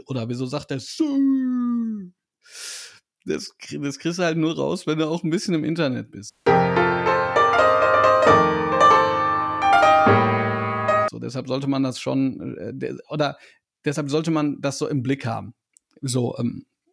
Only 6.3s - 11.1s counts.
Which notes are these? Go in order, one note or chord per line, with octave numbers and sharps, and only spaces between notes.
F2 C3 F3 G4 A#4
F4 A4
A4 C5
A#4 D5
F5
C5 D#5
C5 D#5
D5
C5 D#5
D#5
F2 D#3 A3 A#4 D5
C5
D5
A4 C5
G5
F5
D#5 G5
A2 G3 A#3
D#5